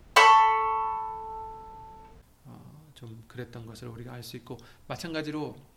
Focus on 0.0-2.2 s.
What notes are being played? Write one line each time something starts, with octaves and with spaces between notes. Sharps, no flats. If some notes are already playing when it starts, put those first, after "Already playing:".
A4 B5 C#6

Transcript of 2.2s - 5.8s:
어, 좀 그랬던 것을 우리가 알 수 있고 마찬가지로